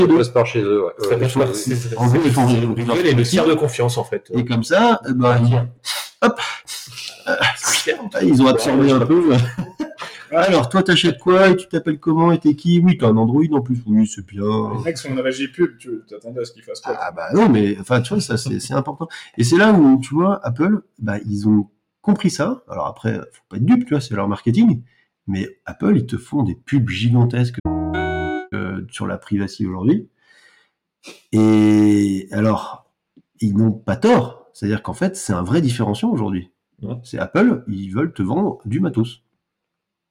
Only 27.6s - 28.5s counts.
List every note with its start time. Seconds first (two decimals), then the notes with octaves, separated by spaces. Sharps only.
27.65 E2 D#4
27.94 F#4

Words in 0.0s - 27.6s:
ça deux. passe par chez eux. ouais. Ça passe par- En ils font- Google est le tiers de confiance, en fait. Et comme ça, eh ben, ils, hop, euh, ils ont absorbé un peu. Alors, toi, t'achètes quoi et tu t'appelles comment et t'es qui? Oui, t'as un Android en plus. Oui, c'est bien. Les mecs, si on avait pub, tu t'attendais à ce qu'ils fassent quoi? Ah bah non, mais enfin, tu vois, ça c'est c'est important. Et c'est là où, tu vois, Apple, bah, ils ont compris ça. Alors après, faut pas être dupe, tu vois, c'est leur marketing. Mais Apple, ils te font des pubs gigantesques